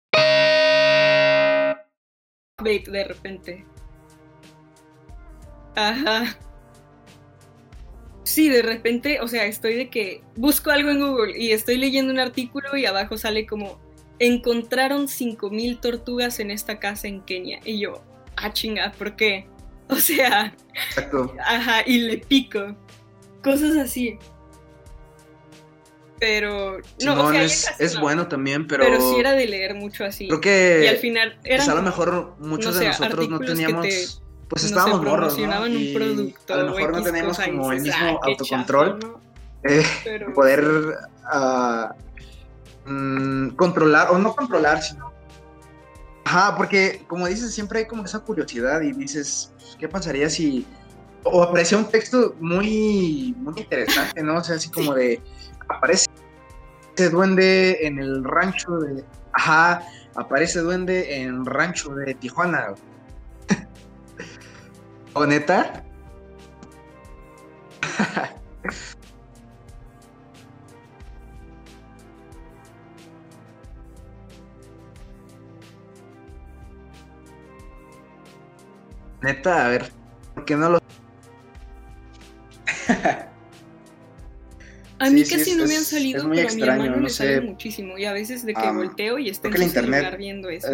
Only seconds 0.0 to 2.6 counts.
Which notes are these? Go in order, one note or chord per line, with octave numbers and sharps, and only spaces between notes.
C#4 D#5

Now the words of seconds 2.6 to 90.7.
clickbait de repente. Ajá. Sí, de repente, o sea, estoy de que busco algo en Google y estoy leyendo un artículo y abajo sale como encontraron 5000 tortugas en esta casa en Kenia. Y yo, ah, chinga, ¿por qué? O sea, Exacto. ajá, y le pico. Cosas así. Pero no, es, bueno también, pero. Pero sí era de leer mucho así. Creo que. Y al final. Eran, pues a lo mejor muchos de nosotros no teníamos. pues estábamos no morros, ¿no? un producto. A lo mejor no teníamos como el mismo autocontrol. Eh, poder uh, controlar, o no controlar, sino. Ajá, porque como dices, siempre hay como esa curiosidad y dices, ¿qué pasaría si. O aparecía un texto muy, muy interesante, ¿no? O sea, así como de aparece duende en el rancho de. Ajá, aparece duende en rancho de Tijuana. ¿O neta? Neta, a ver, ¿por qué no lo A mí casi no me han salido, pero a mi hermano no me sale muchísimo. Y a veces de que ah, volteo y estoy en el internet, viendo eso.